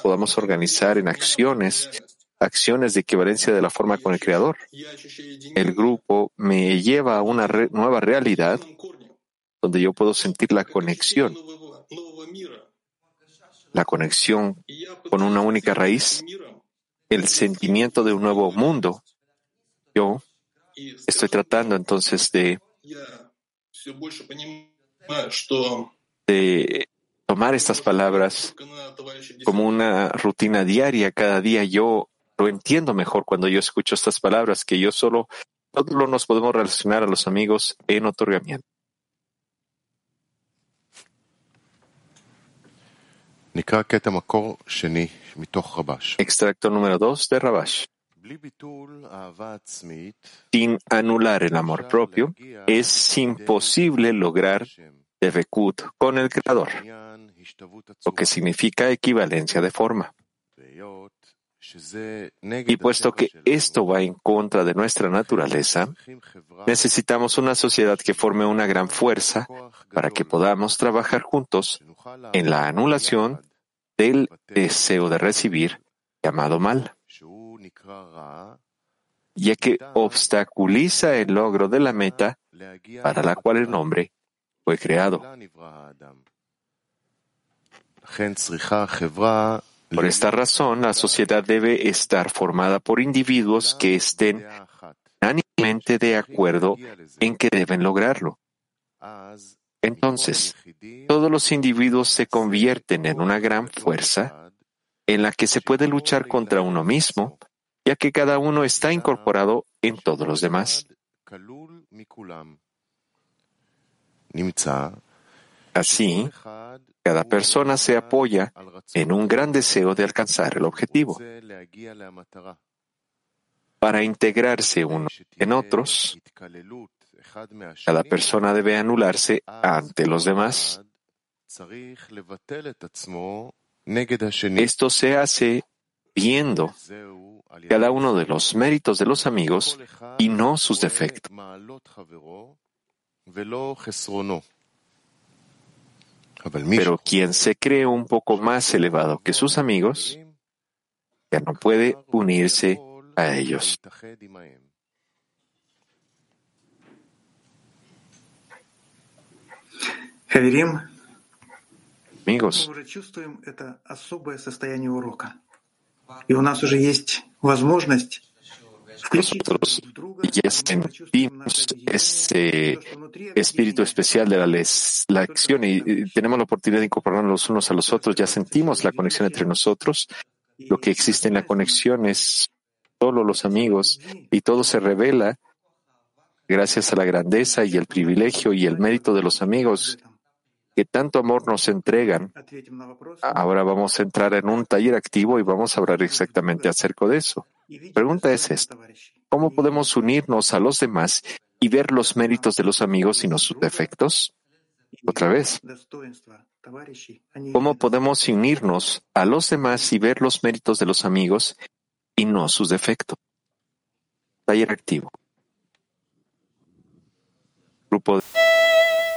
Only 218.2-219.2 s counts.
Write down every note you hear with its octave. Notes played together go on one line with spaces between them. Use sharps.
E5